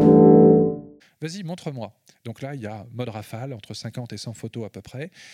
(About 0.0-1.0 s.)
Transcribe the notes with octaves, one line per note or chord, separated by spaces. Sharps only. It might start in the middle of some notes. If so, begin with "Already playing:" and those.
Already playing: A1 G2 D3